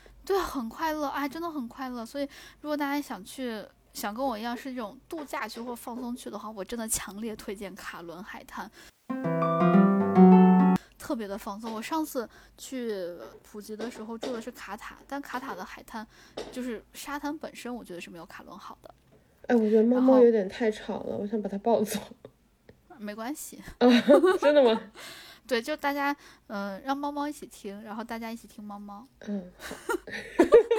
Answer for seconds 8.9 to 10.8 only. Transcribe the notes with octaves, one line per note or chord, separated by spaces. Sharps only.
C4
E3
D6
F3
G3
G2
F#3
A4
C#4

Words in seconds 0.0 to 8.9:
对，很快乐，哎，真的很快乐。所以如果大家想去。想跟我一样是这种度假去或放松去的话，我真的强烈推荐卡伦海滩，